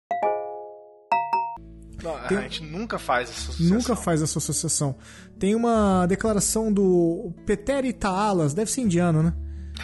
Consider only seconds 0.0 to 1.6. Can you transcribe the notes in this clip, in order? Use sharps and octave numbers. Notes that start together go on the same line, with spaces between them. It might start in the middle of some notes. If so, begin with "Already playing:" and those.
F5
F4 G#4 C5 D#5 G#5
F5 A#5
A#5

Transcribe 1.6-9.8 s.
Não, Tem... A gente nunca faz essa associação. Nunca faz essa associação. Tem uma declaração do Peteri Taalas, deve ser indiano, né?